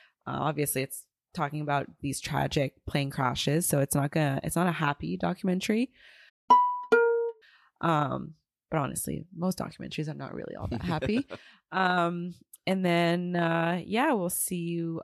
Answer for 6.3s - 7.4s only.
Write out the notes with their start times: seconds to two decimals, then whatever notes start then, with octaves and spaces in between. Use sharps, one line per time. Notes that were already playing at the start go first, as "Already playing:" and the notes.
6.50 B5
6.92 A#4